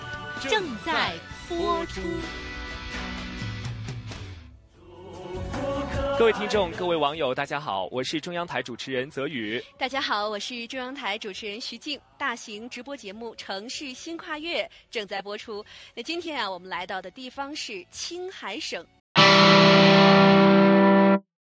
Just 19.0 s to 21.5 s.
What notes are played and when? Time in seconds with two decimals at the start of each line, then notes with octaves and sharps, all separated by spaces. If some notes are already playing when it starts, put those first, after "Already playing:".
19.18 E3 G3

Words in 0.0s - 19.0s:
正在播出。各位听众、各位网友，大家好，我是中央台主持人泽宇。大家好，我是中央台主持人徐静。大型直播节目《城市新跨越》正在播出。那今天啊，我们来到的地方是青海省。